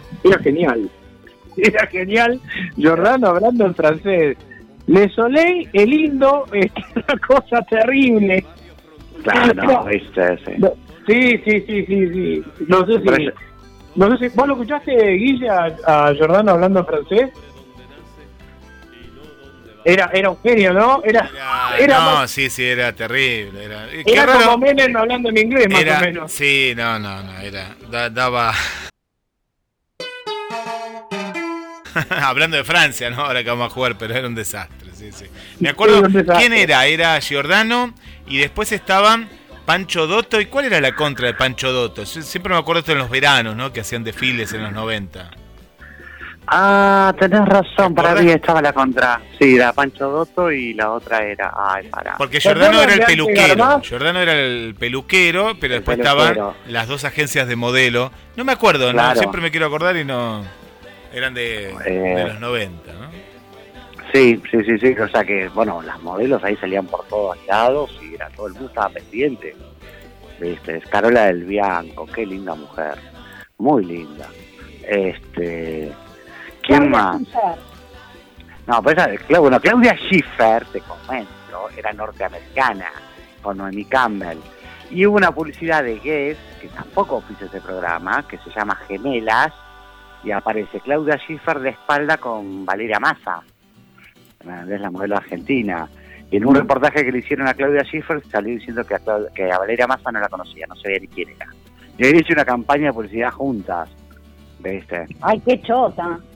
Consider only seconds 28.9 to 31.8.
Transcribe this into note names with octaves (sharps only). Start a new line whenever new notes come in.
B4
G#4
A3
A3
F#3
E4